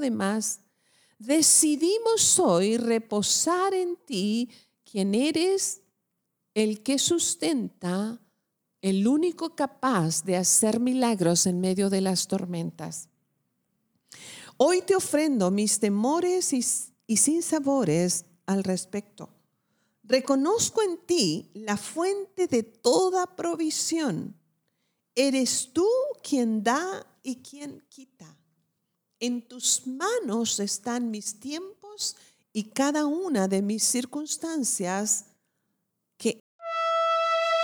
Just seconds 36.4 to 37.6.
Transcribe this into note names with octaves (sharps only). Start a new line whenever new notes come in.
E5